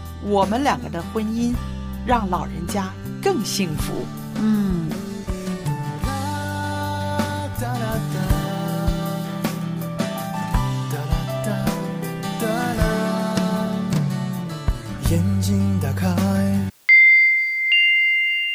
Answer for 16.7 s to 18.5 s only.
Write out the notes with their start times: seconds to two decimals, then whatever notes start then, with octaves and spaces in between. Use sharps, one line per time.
16.89 C7
17.72 F7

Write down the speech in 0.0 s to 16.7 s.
我们两个的婚姻让老人家更幸福。嗯，眼睛打开，